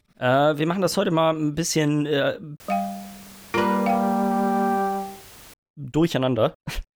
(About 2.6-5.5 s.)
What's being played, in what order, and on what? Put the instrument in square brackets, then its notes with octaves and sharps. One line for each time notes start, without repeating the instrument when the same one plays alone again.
[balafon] G3 F5 G5
[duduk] G3 [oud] A#3 B4 [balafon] F4
[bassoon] G4 [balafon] F5 G5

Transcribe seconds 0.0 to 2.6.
Äh, wir machen das heute mal ein bisschen äh,